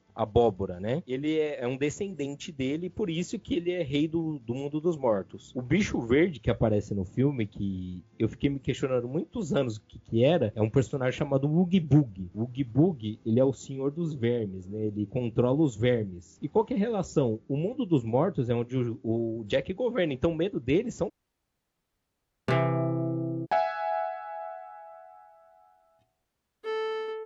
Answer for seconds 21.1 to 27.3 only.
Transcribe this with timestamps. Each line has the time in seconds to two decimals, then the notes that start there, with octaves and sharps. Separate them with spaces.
22.48 C3 E3
23.51 E5 F#5 G#5
26.65 A4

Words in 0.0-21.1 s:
abóbora, né? Ele é, é, um descendente dele, por isso que ele é rei do, do mundo dos mortos. O bicho verde que aparece no filme, que eu fiquei me questionando muitos anos o que, que era, é um personagem chamado Oogie Boogie. O Oogie ele é o senhor dos vermes, né? Ele controla os vermes. E qual que é a relação? O mundo dos mortos é onde o, o Jack governa, então o medo dele são